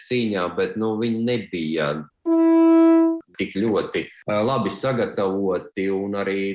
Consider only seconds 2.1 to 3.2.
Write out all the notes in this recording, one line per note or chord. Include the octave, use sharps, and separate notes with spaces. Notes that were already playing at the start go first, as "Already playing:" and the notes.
E4